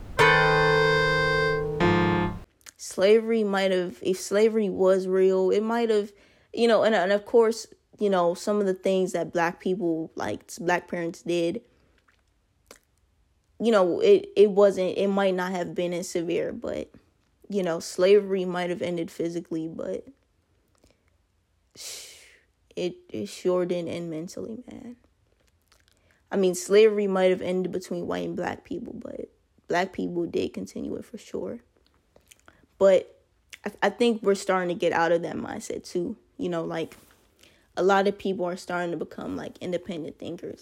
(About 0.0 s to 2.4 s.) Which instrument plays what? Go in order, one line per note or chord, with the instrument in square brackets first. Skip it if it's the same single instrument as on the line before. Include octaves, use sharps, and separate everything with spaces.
[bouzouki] D#3 A4 B4 [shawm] C5
[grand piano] G#2 F3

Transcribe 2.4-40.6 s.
slavery might have if slavery was real, it might have, you know, and and of course, you know, some of the things that black people like black parents did you know, it it wasn't it might not have been as severe, but you know, slavery might have ended physically, but it it sure didn't end mentally, man. I mean, slavery might have ended between white and black people, but black people did continue it for sure. But I, I think we're starting to get out of that mindset too. You know, like a lot of people are starting to become like independent thinkers.